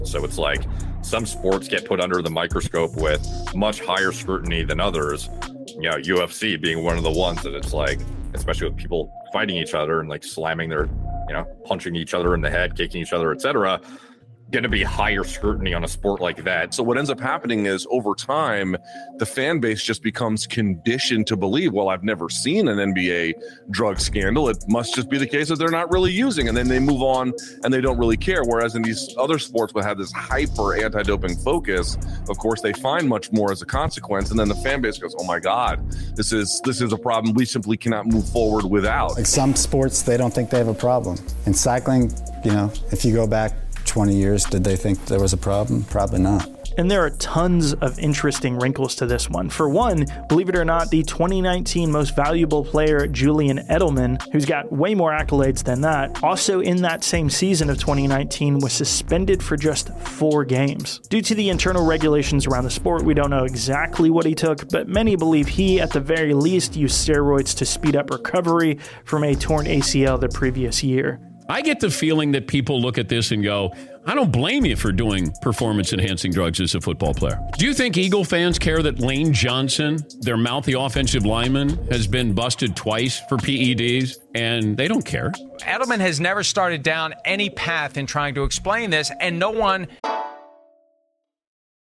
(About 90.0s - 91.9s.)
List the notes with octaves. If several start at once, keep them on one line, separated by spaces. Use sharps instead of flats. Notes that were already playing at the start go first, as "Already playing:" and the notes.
D4 E4 F#4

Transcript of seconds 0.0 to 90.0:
So it's like some sports get put under the microscope with much higher scrutiny than others you know, UFC being one of the ones that it's like, especially with people fighting each other and like slamming their, you know, punching each other in the head, kicking each other, etc going to be higher scrutiny on a sport like that. So what ends up happening is over time, the fan base just becomes conditioned to believe, well, I've never seen an NBA drug scandal. It must just be the case that they're not really using, and then they move on and they don't really care. Whereas in these other sports would have this hyper anti-doping focus, of course, they find much more as a consequence, and then the fan base goes, oh my god, this is this is a problem we simply cannot move forward without. In some sports, they don't think they have a problem. In cycling, you know, if you go back 20 years, did they think there was a problem? Probably not. And there are tons of interesting wrinkles to this one. For one, believe it or not, the 2019 most valuable player, Julian Edelman, who's got way more accolades than that, also in that same season of 2019 was suspended for just four games. Due to the internal regulations around the sport, we don't know exactly what he took, but many believe he, at the very least, used steroids to speed up recovery from a torn ACL the previous year. I get the feeling that people look at this and go, I don't blame you for doing performance enhancing drugs as a football player. Do you think Eagle fans care that Lane Johnson, their mouthy offensive lineman, has been busted twice for PEDs and they don't care? Edelman has never started down any path in trying to explain this, and no one